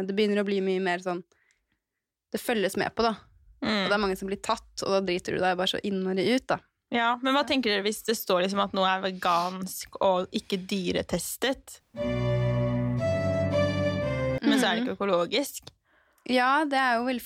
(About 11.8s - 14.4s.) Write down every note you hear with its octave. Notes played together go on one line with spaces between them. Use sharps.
B1 B2 D5
G1 F#2 D3 E5
D5
D2 C3 E3 C5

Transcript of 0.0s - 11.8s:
det begynner å bli mye mer sånn Det følges med på, da. Og Mm. det er mange som blir tatt, og da driter du deg bare så innmari ut, da. Ja, men hva tenker dere hvis det står liksom at noe er vegansk og ikke dyretestet,